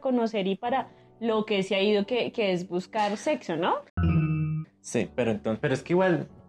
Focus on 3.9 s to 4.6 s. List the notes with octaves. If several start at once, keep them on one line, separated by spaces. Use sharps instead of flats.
F2
E3
D#3